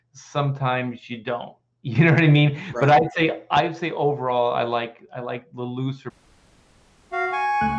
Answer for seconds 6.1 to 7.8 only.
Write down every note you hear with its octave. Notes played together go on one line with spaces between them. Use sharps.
F#4 F5
G#5 C#6
C#2 A3 F#6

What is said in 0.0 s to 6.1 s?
sometimes you don't. You know what I mean? But I'd say I'd say overall I like I like the looser